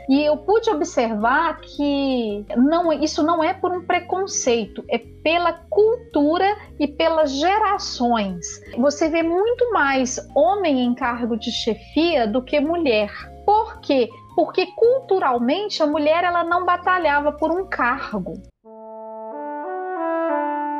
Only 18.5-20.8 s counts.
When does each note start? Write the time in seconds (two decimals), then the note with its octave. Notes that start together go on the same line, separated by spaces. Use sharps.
18.66 A3
19.32 D4
19.64 F#4
19.97 E4
20.29 D4